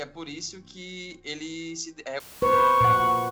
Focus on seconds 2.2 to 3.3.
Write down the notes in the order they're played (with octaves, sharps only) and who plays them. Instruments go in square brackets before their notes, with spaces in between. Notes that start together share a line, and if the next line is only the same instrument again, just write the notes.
[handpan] B4 C5 [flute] C#6
[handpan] A#2 F#5